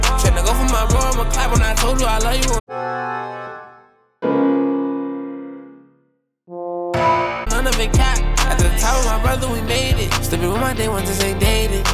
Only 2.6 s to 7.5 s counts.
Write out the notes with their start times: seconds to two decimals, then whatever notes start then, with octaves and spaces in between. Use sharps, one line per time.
2.70 B2 G4 A4 C5 F#5 G#5
4.22 C#3 F3 G#3 A#3 B4
6.50 F3
6.94 A#1 E4 B4